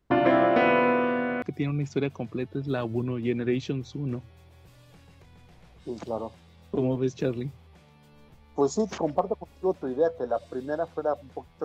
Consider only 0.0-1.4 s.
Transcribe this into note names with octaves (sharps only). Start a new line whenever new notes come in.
C3 G3 D4 F4
C4 E4
B3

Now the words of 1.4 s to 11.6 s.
que tiene una historia completa es la 1, Generations 1. Sí, claro. ¿Cómo ves, Charlie? Pues sí, comparto contigo tu idea, que la primera fuera un poquito,